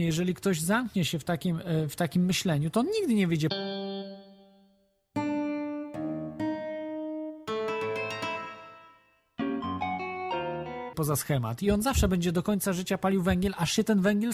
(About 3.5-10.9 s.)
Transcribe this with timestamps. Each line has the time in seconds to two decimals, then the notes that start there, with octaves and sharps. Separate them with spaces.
3.51 G3
5.16 D4
5.94 D#2
6.40 D#4
7.47 A3
7.68 E4
7.81 A2
7.96 C5
8.10 A#5
8.22 E4
9.39 A#3 C#4 G4
9.62 F#2 C6
9.81 F#2 F#5 G#5
10.00 F#4
10.31 D#2 F4 C5 A#5
10.66 B3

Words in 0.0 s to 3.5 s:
Jeżeli ktoś zamknie się w takim, e, w takim myśleniu, to on nigdy nie wyjdzie